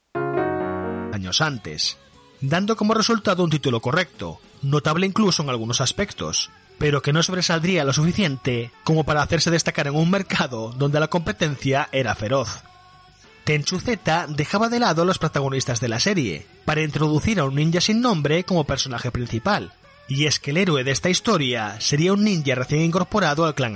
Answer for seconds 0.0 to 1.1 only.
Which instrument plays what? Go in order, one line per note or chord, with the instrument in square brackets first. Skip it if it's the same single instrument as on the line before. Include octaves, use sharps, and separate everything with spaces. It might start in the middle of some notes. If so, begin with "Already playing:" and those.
[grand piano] C#3 F4
F4
F#2 D#4 F#4
F#2
A#3